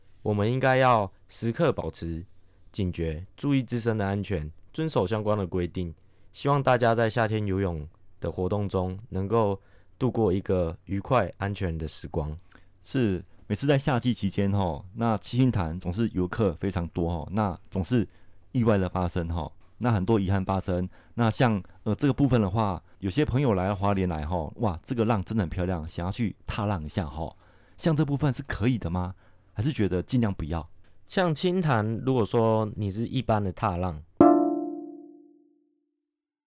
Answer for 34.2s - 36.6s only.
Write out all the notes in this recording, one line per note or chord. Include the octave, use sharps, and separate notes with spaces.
D4 E4 F4 D5 E5